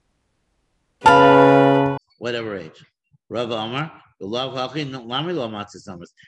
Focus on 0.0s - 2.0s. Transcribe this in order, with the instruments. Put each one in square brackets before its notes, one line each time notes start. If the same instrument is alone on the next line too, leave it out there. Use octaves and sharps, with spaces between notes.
[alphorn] C#3 [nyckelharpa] B4 [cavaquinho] F5 B5 [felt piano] A5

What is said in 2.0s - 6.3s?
whatever age. Rav Amar, Love Lami Lamatzis Amars.